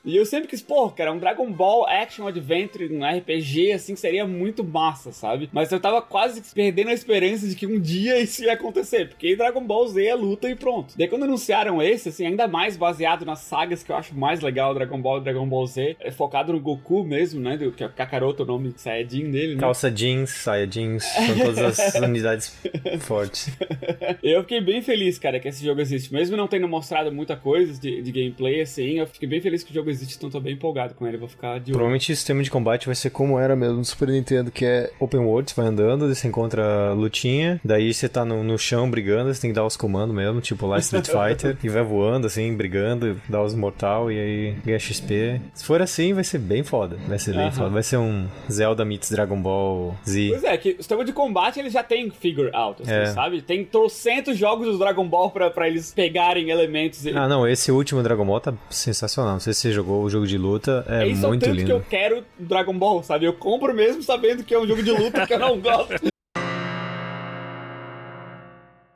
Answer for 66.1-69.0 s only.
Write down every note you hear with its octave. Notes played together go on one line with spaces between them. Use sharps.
B1 C#3 F3 C5 D6 B6